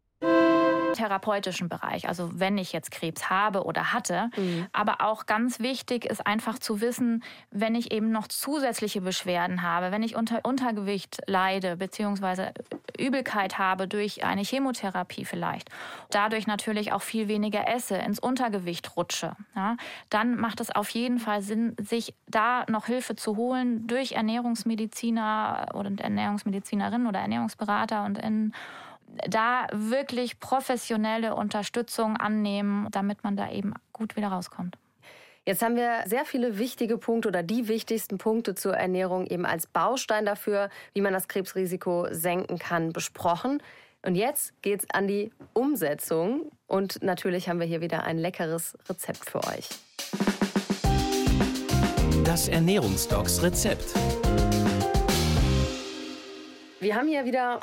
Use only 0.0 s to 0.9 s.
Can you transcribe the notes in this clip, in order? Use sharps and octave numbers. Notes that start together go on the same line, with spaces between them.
E4 C5